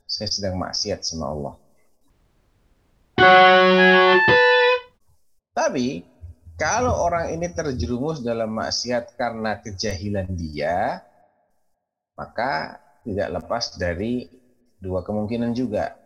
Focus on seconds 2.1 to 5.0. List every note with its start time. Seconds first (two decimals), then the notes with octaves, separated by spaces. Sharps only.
3.19 F#4 C#5 F#5
3.78 G#5
4.06 A5
4.29 B4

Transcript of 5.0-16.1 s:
Tapi kalau orang ini terjerumus dalam maksiat karena kejahilan dia, maka tidak lepas dari Dua kemungkinan juga.